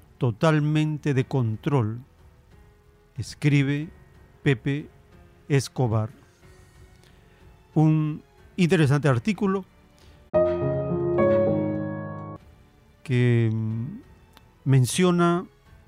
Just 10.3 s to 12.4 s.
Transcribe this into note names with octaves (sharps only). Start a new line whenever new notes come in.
F2 D#5
C#3
F3
G#2 C#5
D#3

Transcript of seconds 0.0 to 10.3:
totalmente de control, escribe Pepe Escobar. Un interesante artículo